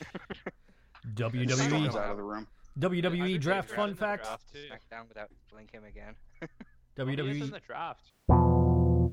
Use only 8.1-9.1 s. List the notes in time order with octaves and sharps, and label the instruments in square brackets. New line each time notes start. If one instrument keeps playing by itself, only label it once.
[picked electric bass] E2 B2 F3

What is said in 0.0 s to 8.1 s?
WWE out of the room. WWE Undertaker draft fun fact. draft. SmackDown without blink him again. Well, he is in WWE the draft.